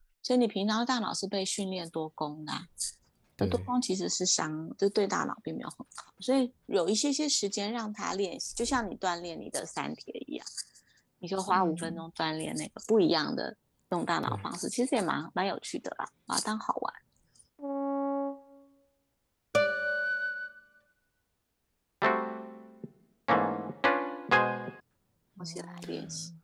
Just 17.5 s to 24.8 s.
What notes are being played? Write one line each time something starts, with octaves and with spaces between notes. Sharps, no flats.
C#4
D5 F#6
G3 A3 C4 F#4
G#2 E3 A3 A#3 C#4
C#4 D4 F4 B4
B2 G#3 G#4 C5 G#5